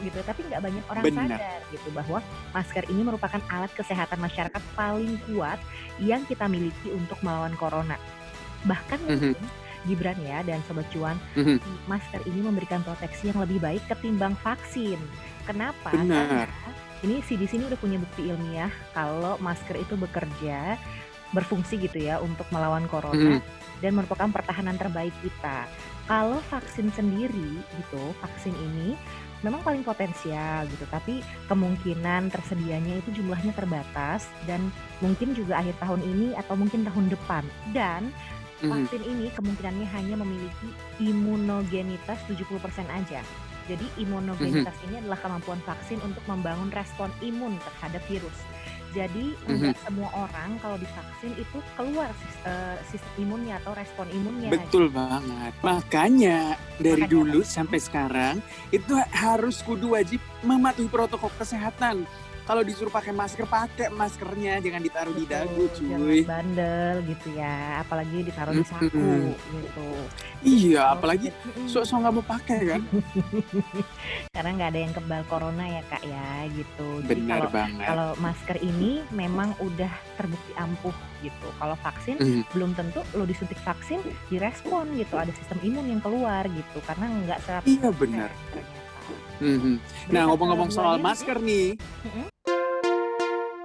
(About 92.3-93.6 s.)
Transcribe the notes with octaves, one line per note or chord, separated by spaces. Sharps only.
F4 C5
F4 A#4
F4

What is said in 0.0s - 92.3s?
gitu, tapi nggak banyak orang Benar. sadar gitu bahwa masker ini merupakan alat kesehatan masyarakat paling kuat yang kita miliki untuk melawan corona. Bahkan Mhm. mungkin Gibran ya dan Sobat Cuan, Mhm. masker ini memberikan proteksi yang lebih baik ketimbang vaksin. Kenapa? Benar. Karena ini CDC ini udah punya bukti ilmiah kalau masker itu bekerja berfungsi gitu ya untuk melawan corona Mhm. dan merupakan pertahanan terbaik kita. Kalau vaksin sendiri gitu, vaksin ini memang paling potensial gitu, tapi kemungkinan tersedianya itu jumlahnya terbatas dan mungkin juga akhir tahun ini atau mungkin tahun depan. Dan vaksin ini kemungkinannya hanya memiliki imunogenitas 70% aja. Jadi imunogenitas ini adalah kemampuan vaksin untuk membangun respon imun terhadap virus. Jadi nggak semua orang kalau divaksin itu keluar sis- eh, sistem imunnya atau respon imunnya. Betul banget. Makanya dari Makanya dulu apa? sampai sekarang itu harus kudu wajib mematuhi protokol kesehatan. Kalau disuruh pakai masker, pakai maskernya, jangan ditaruh di dagu, Betul, jangan cuy. bandel gitu ya, apalagi ditaruh di saku Mm-mm. gitu. Iya, apalagi Mm-mm. sok-sok nggak mau pakai kan? karena nggak ada yang kebal corona ya kak ya gitu. Jadi Benar kalau banget. kalau masker ini memang udah terbukti ampuh gitu. Kalau vaksin Mhm. belum tentu lo disuntik vaksin direspon gitu, ada sistem imun yang keluar gitu karena nggak 100% Iya benar. Mhm. Berita Nah ngomong-ngomong soal masker nih, Mhm.